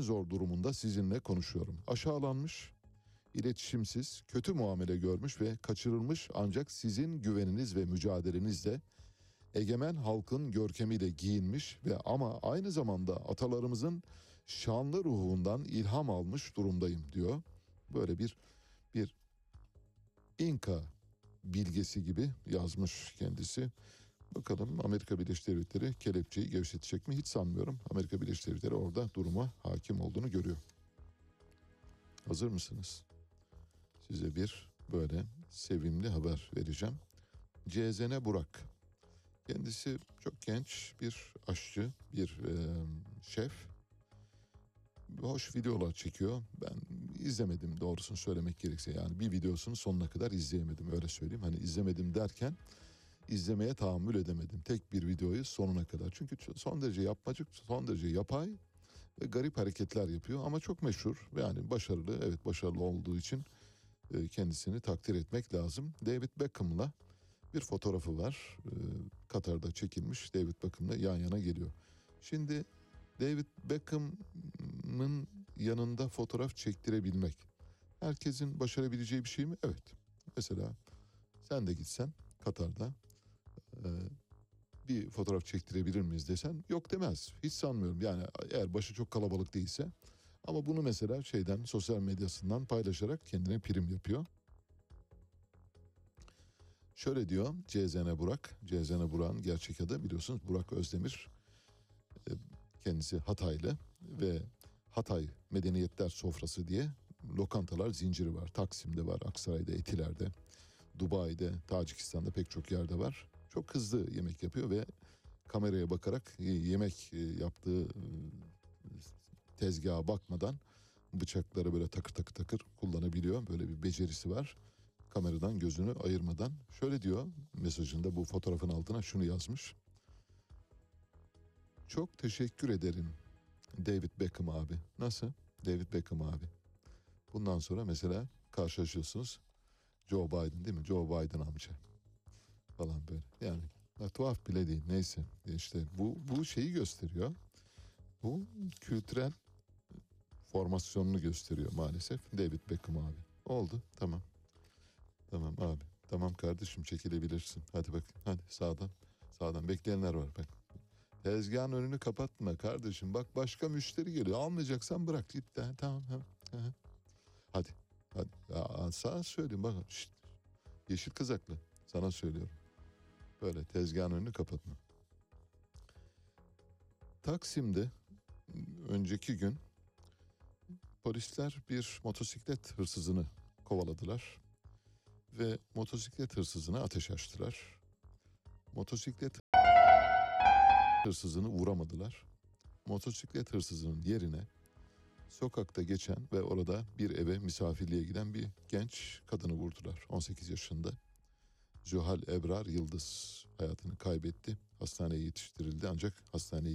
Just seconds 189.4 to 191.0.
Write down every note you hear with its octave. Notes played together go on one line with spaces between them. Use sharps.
F#5
F5
E5
F5
F#5
G#5
G5
G#5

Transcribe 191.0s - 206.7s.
hırsızını vuramadılar. Motosiklet hırsızının yerine sokakta geçen ve orada bir eve misafirliğe giden bir genç kadını vurdular. 18 yaşında. Zuhal Ebrar Yıldız hayatını kaybetti. Hastaneye yetiştirildi ancak hastaneye